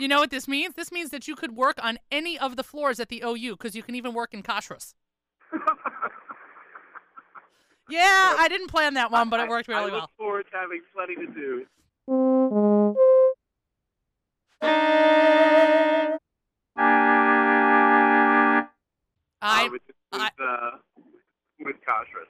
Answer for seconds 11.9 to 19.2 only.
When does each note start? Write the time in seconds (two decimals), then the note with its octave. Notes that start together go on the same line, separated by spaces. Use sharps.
12.09 C4
12.51 G#3
12.97 C5
14.62 D4 D#4 D#5
16.78 A#3 D4 G4 G#5